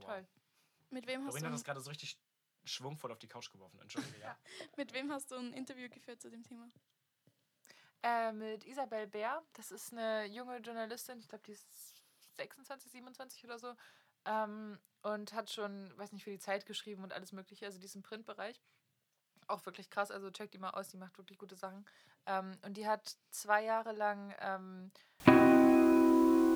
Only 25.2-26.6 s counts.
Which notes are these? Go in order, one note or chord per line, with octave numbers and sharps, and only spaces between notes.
C4 E4 F#4 D#5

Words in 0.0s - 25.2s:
Toll. Mit wem hast, du Dorina hat das gerade so richtig schwungvoll auf die Couch geworfen. Entschuldige, ja. mit wem hast du ein Interview geführt zu dem Thema? Äh, mit Isabel Bär. Das ist eine junge Journalistin. Ich glaube, die ist 26, 27 oder so. Ähm, und hat schon, weiß nicht, für die Zeit geschrieben und alles Mögliche. Also, die ist im Printbereich. Auch wirklich krass. Also, check die mal aus. Die macht wirklich gute Sachen. Ähm, und die hat zwei Jahre lang, ähm,